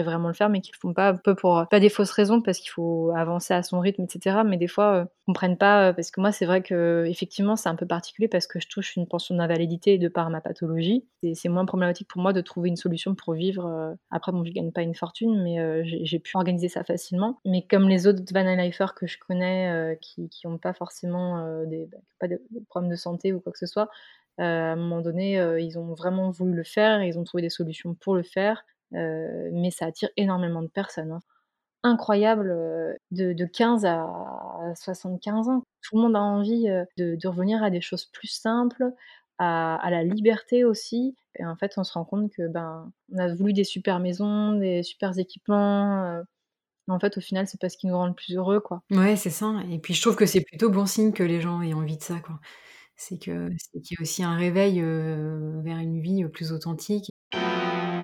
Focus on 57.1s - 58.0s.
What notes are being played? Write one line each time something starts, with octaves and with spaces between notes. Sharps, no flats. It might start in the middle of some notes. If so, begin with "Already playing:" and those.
F2 F#3 A3 B3 F4 G5